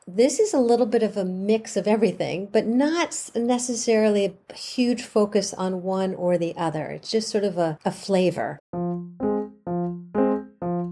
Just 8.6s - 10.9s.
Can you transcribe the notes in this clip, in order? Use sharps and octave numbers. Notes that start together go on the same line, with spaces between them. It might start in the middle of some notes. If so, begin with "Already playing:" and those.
F3
G#3 C4
F3
G#3 C4
F3